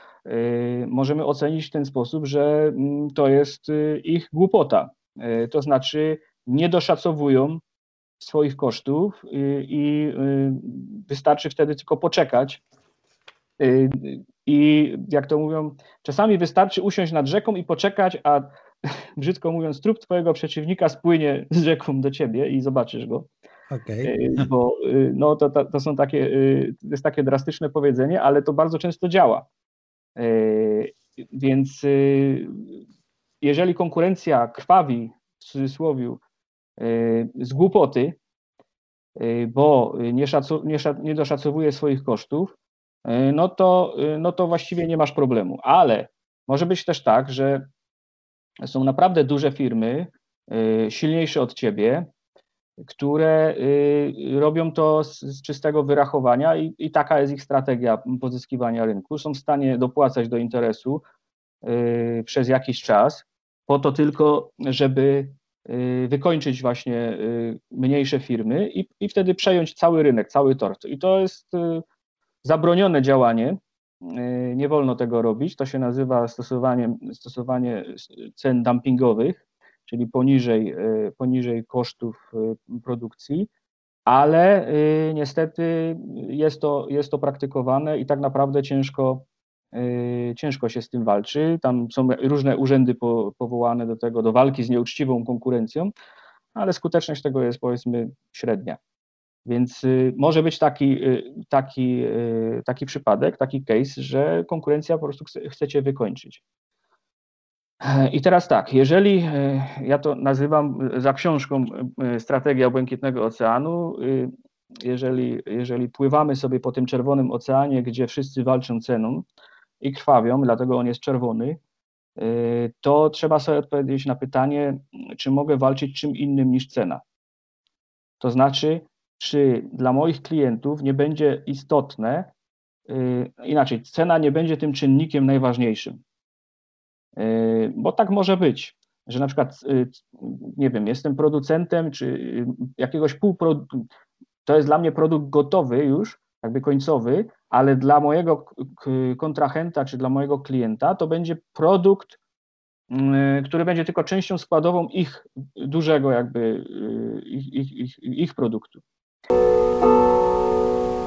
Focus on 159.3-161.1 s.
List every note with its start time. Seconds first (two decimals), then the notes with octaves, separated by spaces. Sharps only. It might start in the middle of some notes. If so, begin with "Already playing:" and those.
Already playing: F#3 B3 A4
159.81 F#3 B3 A4